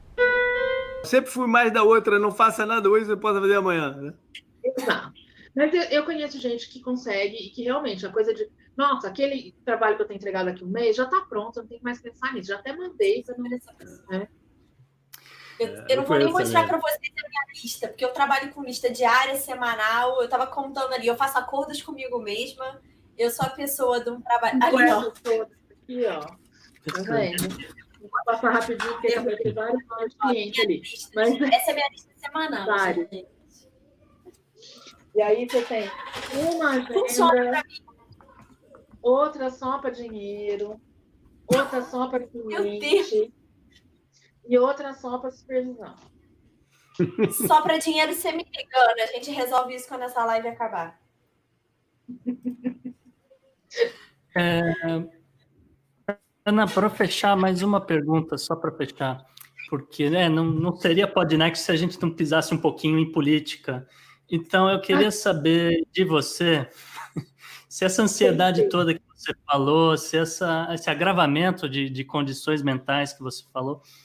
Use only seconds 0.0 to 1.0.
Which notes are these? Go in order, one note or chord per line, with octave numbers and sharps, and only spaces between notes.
B4
C5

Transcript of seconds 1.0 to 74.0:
sempre fui mais da outra, não faça nada hoje, você pode fazer amanhã. Né? Exato. Mas eu, eu, conheço gente que consegue e que realmente a coisa de. Nossa, aquele trabalho que eu tenho entregado aqui um mês já está pronto, eu não tenho mais que pensar nisso. Já até mandei para não. Né? Eu, é, eu não vou nem mostrar para vocês a minha lista, porque eu trabalho com lista diária, semanal, eu estava contando ali, eu faço acordos comigo mesma, eu sou a pessoa de um trabalho. Ali, ó. Aqui, ó. Tá vendo? Vou passar rapidinho, porque eu tenho vários clientes ali. Mas... Essa é a minha lista semanal. Vários. E aí você tem uma agenda, outra só para dinheiro, outra só para cliente e outra só para supervisão. Só para dinheiro você me ligando. A gente resolve isso quando essa live acabar. É, Ana, para fechar, mais uma pergunta, só para fechar. Porque né, não, não seria Podnext se a gente não pisasse um pouquinho em política. Então, eu queria saber de você se essa ansiedade toda que você falou, se essa, esse agravamento de, de condições mentais que você falou,